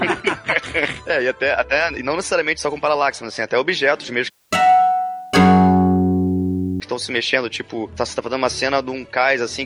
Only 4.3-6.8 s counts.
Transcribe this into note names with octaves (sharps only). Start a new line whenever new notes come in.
E5 F#5 A#5
F#2 G#4 C#5 F#5